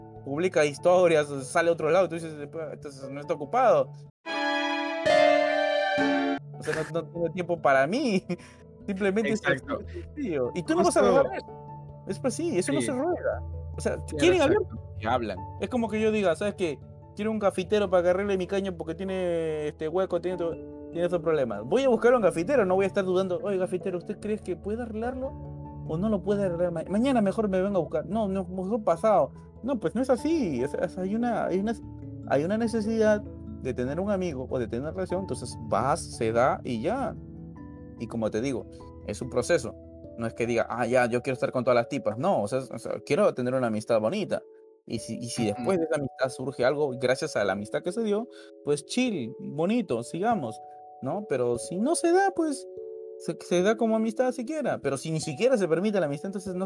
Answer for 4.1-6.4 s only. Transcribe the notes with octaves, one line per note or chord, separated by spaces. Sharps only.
D4 E4 G#5 B5
D4 C5 D5 D#5 F5
G5
C#4 F4 A4